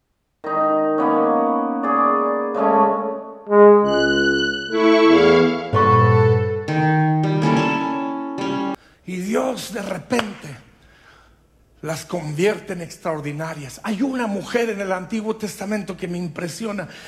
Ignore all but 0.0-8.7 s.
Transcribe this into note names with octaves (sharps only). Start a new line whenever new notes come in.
D#3 D#4
A#3 B3 C#4
G#4 D5
C#3 G#3 A3 C#4
G#3
C#2 F#6
A3 E4 C#6
E2 F5
G2 A#2 A4 B4 C5 D5 F#5 C#6
D#3
G3
A#3 C#4 E4 A4
C#4 A5
G3 C#4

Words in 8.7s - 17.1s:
y Dios de repente las convierte en extraordinarias. Hay una mujer en el Antiguo Testamento que me impresiona.